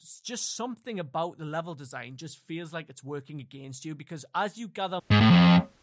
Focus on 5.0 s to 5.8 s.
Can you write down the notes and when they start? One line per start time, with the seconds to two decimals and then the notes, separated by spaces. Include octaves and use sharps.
5.11 G#2
5.21 A2
5.30 F2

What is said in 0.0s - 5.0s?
just something about the level design just feels like it's working against you because as you gather